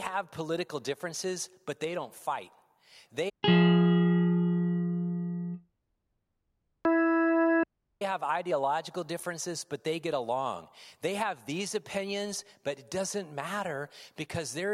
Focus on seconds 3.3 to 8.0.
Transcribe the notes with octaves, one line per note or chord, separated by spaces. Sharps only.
F3 G#4
E4